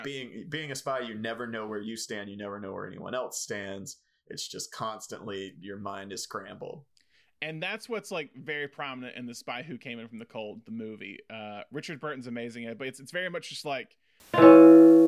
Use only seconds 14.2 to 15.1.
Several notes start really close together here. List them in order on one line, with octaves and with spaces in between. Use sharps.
F4 E3 C#4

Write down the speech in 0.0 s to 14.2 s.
being being a spy. You never know where you stand. You never know where anyone else stands. It's just constantly your mind is scrambled. and that's what's like very prominent in the spy who came in from the cold the movie uh richard burton's amazing at it but it's, it's very much just like